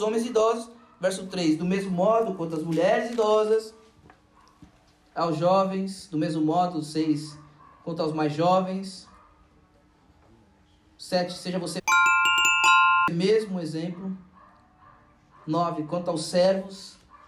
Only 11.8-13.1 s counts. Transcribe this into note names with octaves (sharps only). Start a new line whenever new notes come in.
A5 C6 F6 D7
E7
F7
F7
E7
A5 C6 F6 E7